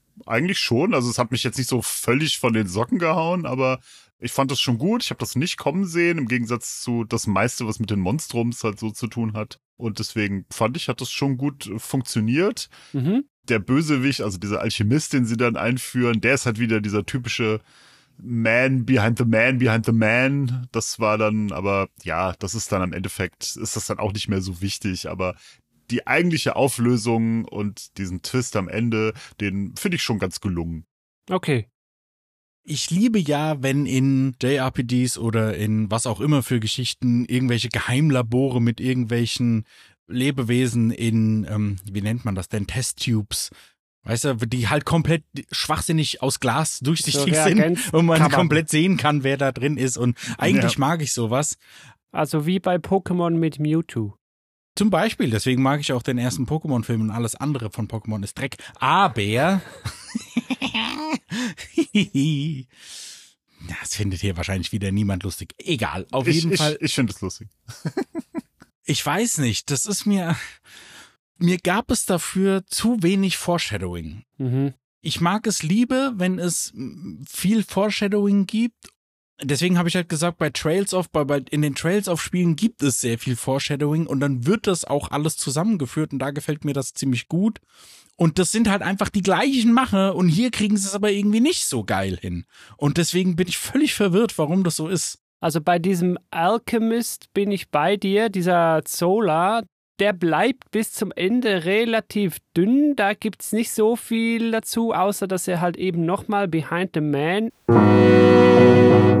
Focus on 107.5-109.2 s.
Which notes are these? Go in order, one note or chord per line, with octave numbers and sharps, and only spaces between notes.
A#2
G#2 F#3 B3 F#4 B4
G#2 B2
G#2 B2
G#2 B2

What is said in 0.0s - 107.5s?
eigentlich schon. Also es hat mich jetzt nicht so völlig von den Socken gehauen, aber ich fand das schon gut. Ich habe das nicht kommen sehen, im Gegensatz zu das meiste, was mit den Monstrums halt so zu tun hat. Und deswegen fand ich, hat das schon gut äh, funktioniert. Mhm. Der Bösewicht, also dieser Alchemist, den sie dann einführen, der ist halt wieder dieser typische Man behind the man behind the man. Das war dann, aber ja, das ist dann am Endeffekt, ist das dann auch nicht mehr so wichtig, aber die eigentliche Auflösung und diesen Twist am Ende, den finde ich schon ganz gelungen. Okay. Ich liebe ja, wenn in JRPGs oder in was auch immer für Geschichten irgendwelche Geheimlabore mit irgendwelchen Lebewesen in, ähm, wie nennt man das denn, Testtubes, weißt du, die halt komplett schwachsinnig aus Glas durchsichtig So sind und man Cover. komplett sehen kann, wer da drin ist. Und eigentlich Ja. mag ich sowas. Also wie bei Pokémon mit Mewtwo. Zum Beispiel, deswegen mag ich auch den ersten Pokémon-Film und alles andere von Pokémon ist Dreck. Aber das findet hier wahrscheinlich wieder niemand lustig. Egal, auf Ich, jeden ich, Fall. ich finde es lustig. Ich weiß nicht, das ist mir. Mir gab es dafür zu wenig Foreshadowing. Mhm. Ich mag es liebe, wenn es viel Foreshadowing gibt. Deswegen habe ich halt gesagt, bei Trails of, bei, bei, in den Trails of Spielen gibt es sehr viel Foreshadowing und dann wird das auch alles zusammengeführt und da gefällt mir das ziemlich gut. Und das sind halt einfach die gleichen Macher und hier kriegen sie es aber irgendwie nicht so geil hin. Und deswegen bin ich völlig verwirrt, warum das so ist. Also bei diesem Alchemist bin ich bei dir, dieser Zola, der bleibt bis zum Ende relativ dünn. Da gibt's nicht so viel dazu, außer dass er halt eben nochmal Behind the Man